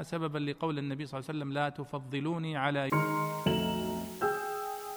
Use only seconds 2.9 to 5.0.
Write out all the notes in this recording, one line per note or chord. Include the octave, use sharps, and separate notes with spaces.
D#3 G#3 A#5 C6 F6 C#7
B1 F2 A3 A#5 E7 F#7
G#4 G5 E6 G6